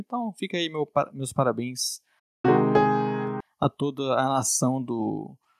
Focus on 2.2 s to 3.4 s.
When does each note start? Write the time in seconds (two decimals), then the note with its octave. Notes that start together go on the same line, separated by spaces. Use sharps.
2.44 C3 D#3 G#3 F#4
2.75 G#4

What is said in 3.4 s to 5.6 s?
a toda a nação do,